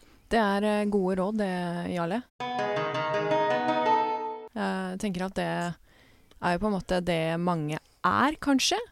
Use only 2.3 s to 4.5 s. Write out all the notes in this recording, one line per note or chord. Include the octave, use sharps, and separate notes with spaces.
B3
G#3
D#3
D#3
G#3
D#4
B3
D#4
A4